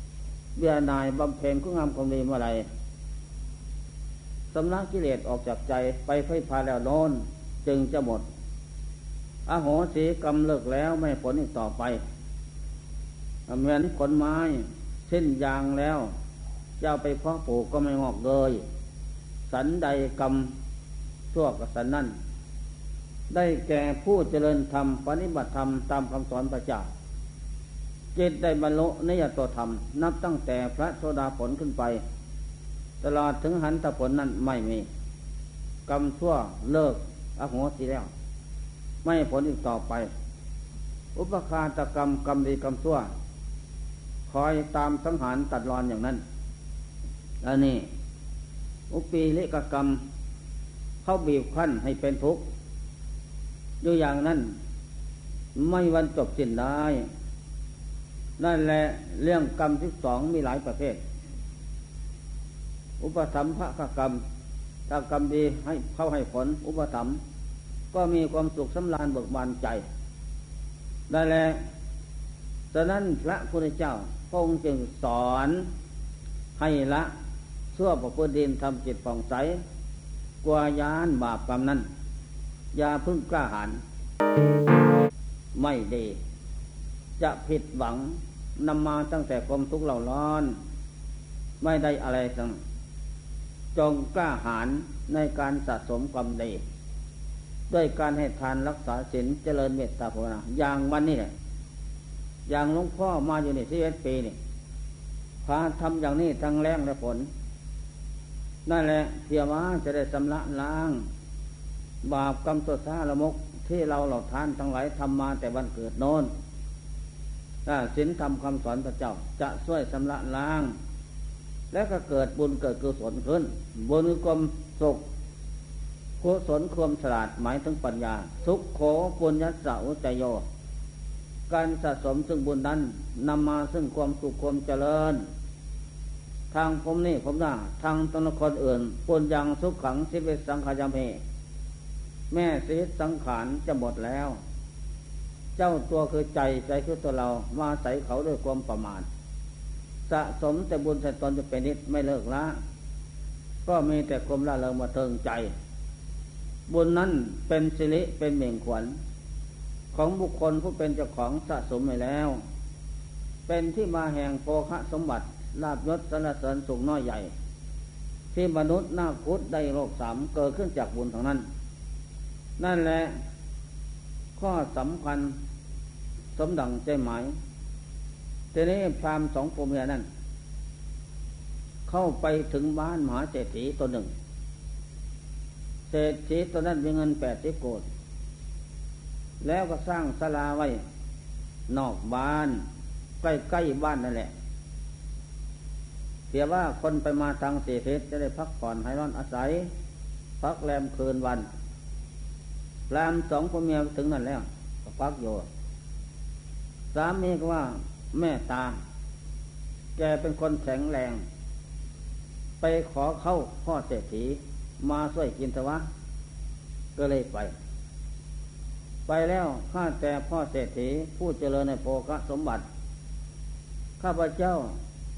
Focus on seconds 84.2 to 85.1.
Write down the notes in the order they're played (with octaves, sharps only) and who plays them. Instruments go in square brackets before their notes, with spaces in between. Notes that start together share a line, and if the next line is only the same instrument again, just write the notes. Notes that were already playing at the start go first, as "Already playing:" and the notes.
Already playing: [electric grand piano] G#3 D#4 A#4 D5
[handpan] D3
[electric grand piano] A#2 F3 A#3 [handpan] D3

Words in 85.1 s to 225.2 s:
ไม่ดีจะผิดหวังนำมาตั้งแต่ความทุกข์เหล่าร้อนไม่ได้อะไรทั้งจงกล้าหาญในการสะสมความดีด้วยการให้ทานรักษาศีลเจริญเมตตาภาวนาอย่างวันนี้แหละอย่างหลวงพ่อมาอยู่ในที่เอปีนี่พาทำอย่างนี้ทั้งแรงและผลนั่นแหละเพียว่าจะได้สำระล้างบาปกรรมตัวซาละมกที่เราเหล่าทานทั้งหลายทำมาแต่วันเกิดโน้นถ้าศีลธรรมคำสอนพระเจ้าจะช่วยสำระล้างและก็เกิดบุญเกิดกุศลขึ้นบุญความสุขกุศลความฉลาดหมายถึงปัญญา สุขโขปุญญสาวจโยการสะสมซึ่งบุญนั้นนำมาซึ่งความสุขความเจริญทางผมนี่ผมน่าทางตนคนอื่นปุญยังสุขขังสิเวสังขายามเพแม่สิสังขารจะหมดแล้วเจ้าตัวคือใจใจคือตัวเรามาใส่เขาด้วยความประมาทสะสมแต่บุญแต่ตนจะเป็นนิดไม่เลิกละก็มีแต่ความละเลงมาเทิงใจบุญนั้นเป็นสิริเป็นเม่งขวัญของบุคคลผู้เป็นเจ้าของสะสมไปแล้วเป็นที่มาแห่งโภคะสมบัติลาบยศสรรเสริญสูงน้อยใหญ่ที่มนุษย์หน้าคุดได้โลกสามเกิดขึ้นจากบุญทางนั้นนั่นแหละข้อสำคัญสมดังใจหมายทีนี้พรามสองผัวเมียนั้นเข้าไปถึงบ้านมหาเศรษฐีตัวหนึ่งเศรษฐีตัวนั้นมีเงินแปดสิบโกดแล้วก็สร้างศาลาไว้นอกบ้านใกล้ๆบ้านนั่นแหละเสียว่าคนไปมาทางเสียเพชรจะได้พักผ่อนให้นอนอาศัยพักแรมคืนวันแรมสองพ่อเมียถึงนั่นแล้วก็พักอยู่สามีก็ว่าแม่ตาแกเป็นคนแข็งแรงไปขอเข้าพ่อเศรษฐีมาช่วยกินเถวะก็เลยไปไปแล้วข้าแต่พ่อเศรษฐีผู้เจริญในโภคสมบัติข้าพเจ้า